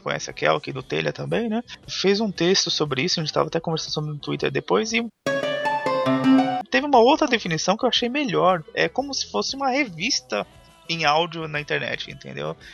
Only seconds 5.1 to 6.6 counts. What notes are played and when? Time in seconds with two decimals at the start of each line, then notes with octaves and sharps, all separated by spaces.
5.26 C#5
5.43 D5
5.65 A5
5.86 C5
6.06 C3
6.24 C4
6.38 F#5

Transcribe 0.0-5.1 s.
conhece a Kel, aqui do Telha também, né? Fez um texto sobre isso, a gente tava até conversando sobre no Twitter depois, e